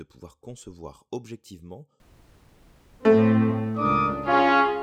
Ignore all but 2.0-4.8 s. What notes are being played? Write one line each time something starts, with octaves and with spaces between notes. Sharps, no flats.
A2 A3 C4
C#2 D4 A#4 D6 D#6
C#4 F4 G#4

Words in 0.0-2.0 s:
de pouvoir concevoir objectivement